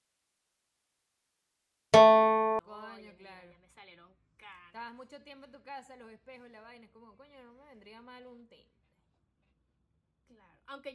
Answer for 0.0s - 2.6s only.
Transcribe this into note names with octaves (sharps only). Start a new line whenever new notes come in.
A3